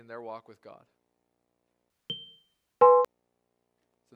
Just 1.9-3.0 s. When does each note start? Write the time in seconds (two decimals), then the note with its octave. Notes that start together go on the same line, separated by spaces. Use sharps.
2.10 G7
2.81 B4 G#5 C6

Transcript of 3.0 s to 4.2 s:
So